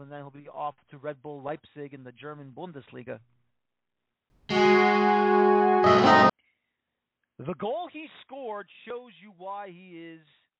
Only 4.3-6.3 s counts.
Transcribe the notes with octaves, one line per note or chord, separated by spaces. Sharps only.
G#3 F#4 G#5
G2 A3 D#5 E5
C4 D#4 E5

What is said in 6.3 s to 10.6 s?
The goal he scored shows you why he is